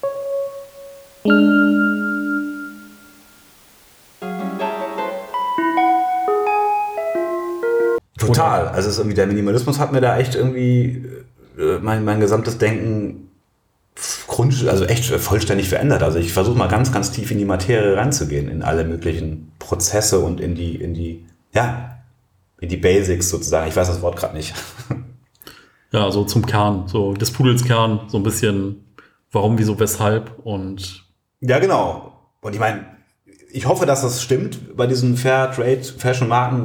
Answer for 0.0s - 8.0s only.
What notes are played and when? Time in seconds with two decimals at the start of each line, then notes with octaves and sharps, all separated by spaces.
0.03 C#5
1.25 G#3 D4 F6
4.22 F#3 G#4 F5 D#6
4.39 G3 C#4 E4
4.59 G#4 C#5 E5 G5 A5 A#5
4.79 E4 C#5
4.98 A4 B4 C5 A5
5.34 B5
5.58 E4
5.77 F#5
6.28 G#4
6.47 G#5
6.97 E5
7.15 F4
7.63 A#4
7.80 F4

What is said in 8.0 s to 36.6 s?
Total. Oder? Also es ist irgendwie der Minimalismus hat mir da echt irgendwie äh, mein, mein gesamtes Denken grund, also echt vollständig verändert. Also ich versuche mal ganz, ganz tief in die Materie reinzugehen, in alle möglichen Prozesse und in die, in die, ja, in die Basics sozusagen. Ich weiß das Wort gerade nicht. Ja, so zum Kern, so des Pudels Kern, so ein bisschen warum, wieso, weshalb und. Ja, genau. Und ich meine, ich hoffe, dass das stimmt bei diesen Fair Trade Fashion Marken.